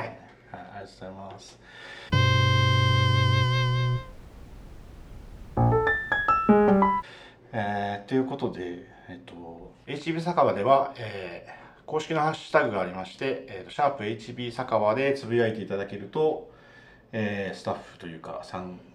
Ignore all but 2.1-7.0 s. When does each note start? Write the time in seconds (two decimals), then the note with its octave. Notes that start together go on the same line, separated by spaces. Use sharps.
2.13 G2 B2 C5
5.57 A#1
5.72 A4
5.87 A6
6.12 G#6
6.28 E6
6.49 G#3
6.68 G3
6.82 B5